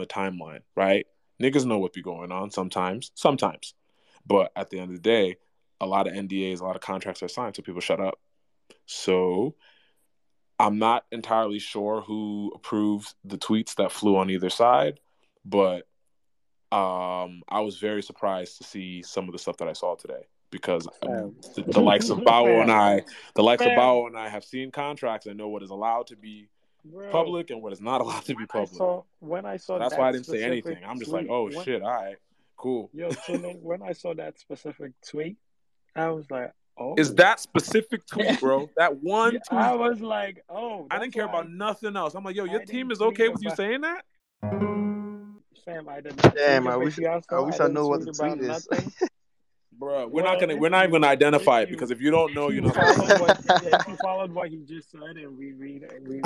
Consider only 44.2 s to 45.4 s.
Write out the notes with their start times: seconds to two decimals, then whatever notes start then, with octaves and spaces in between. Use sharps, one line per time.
44.43 G#2
44.52 G3
44.61 G#3